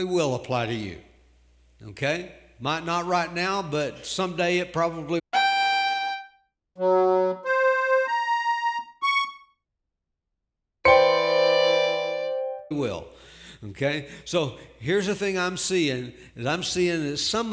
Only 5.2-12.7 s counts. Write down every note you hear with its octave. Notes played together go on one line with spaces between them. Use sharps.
G5
F#3
C5
A#5
C#6
E3 C5 D5 G5 C#7